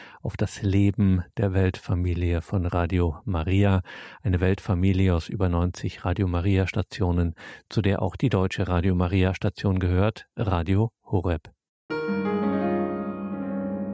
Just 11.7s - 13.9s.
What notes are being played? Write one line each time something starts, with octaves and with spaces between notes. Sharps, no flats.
D#3 A#4
G2
G#3 G#4
G2 C#4
D#4
D#3 F4
G2
G#3
G2
D#3 C#4
C4
G2 C#4
G#3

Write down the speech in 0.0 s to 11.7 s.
auf das Leben der Weltfamilie von Radio Maria, eine Weltfamilie aus über 90 Radio Maria Stationen, zu der auch die deutsche Radio Maria Station gehört, Radio Horeb.